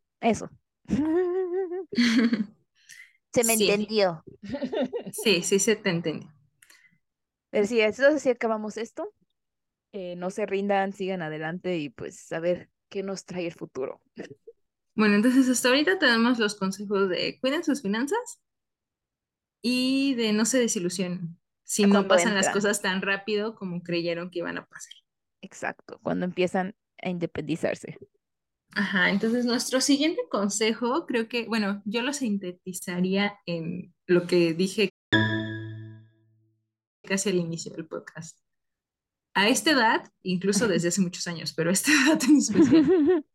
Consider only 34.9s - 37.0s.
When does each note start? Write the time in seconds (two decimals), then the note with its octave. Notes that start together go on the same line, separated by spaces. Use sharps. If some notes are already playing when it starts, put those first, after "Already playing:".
35.13 A2 E4 G#6 A6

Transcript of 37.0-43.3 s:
casi al inicio del podcast. A esta edad, incluso desde hace muchos años, pero a esta edad en especial,